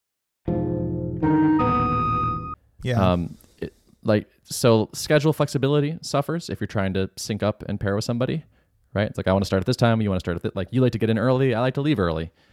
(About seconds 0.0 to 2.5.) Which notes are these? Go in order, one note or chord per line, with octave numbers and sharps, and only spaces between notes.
E1 G#2 F3
G2 D3 D#3 D#4
D#1 A1 B3 D#6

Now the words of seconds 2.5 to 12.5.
Yeah. Um, it, like so, schedule flexibility suffers if you're trying to sync up and pair with somebody, right? It's like I want to start at this time, you want to start at th- like you like to get in early, I like to leave early.